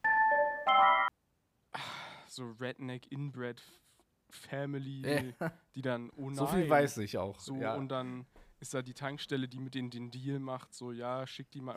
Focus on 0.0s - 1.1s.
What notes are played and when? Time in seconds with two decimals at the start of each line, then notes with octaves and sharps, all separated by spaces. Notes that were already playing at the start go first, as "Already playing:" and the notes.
0.04 A5 A6
0.31 D5
0.66 E5 G5 C6 E6 C7 G7
0.79 B5 D6 E6 F6 A#6 B6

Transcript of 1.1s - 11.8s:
so Redneck Inbred Family, die dann, oh nein, So viel weiß ich auch. So, ja. und dann ist da die Tankstelle, die mit denen den Deal macht, so, ja, schick die mal